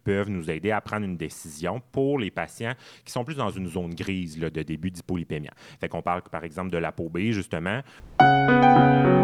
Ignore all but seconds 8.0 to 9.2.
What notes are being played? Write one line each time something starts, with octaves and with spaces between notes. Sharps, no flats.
C#3 F#5
B3
G5
C#3
F#3